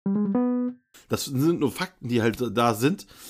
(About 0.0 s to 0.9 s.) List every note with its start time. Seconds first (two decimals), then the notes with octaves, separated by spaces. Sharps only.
0.06 G3
0.16 G#3
0.25 G3
0.35 B3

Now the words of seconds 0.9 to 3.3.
Das sind nur Fakten, die halt da sind.